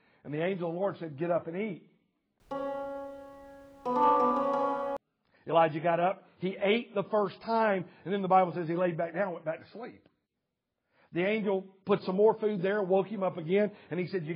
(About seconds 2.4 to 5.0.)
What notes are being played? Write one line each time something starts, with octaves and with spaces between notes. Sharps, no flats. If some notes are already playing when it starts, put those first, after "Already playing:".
C#4
B3
D4
C#4
B3
C#4
C#4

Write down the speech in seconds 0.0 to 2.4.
And the angel of the Lord said, get up and eat.